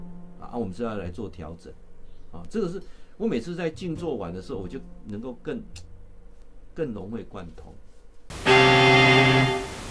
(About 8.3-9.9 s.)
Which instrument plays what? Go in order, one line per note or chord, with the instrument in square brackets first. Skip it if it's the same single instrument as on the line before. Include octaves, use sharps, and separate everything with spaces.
[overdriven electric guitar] C3 C#4 [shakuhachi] G4 [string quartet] D#5 F5 A5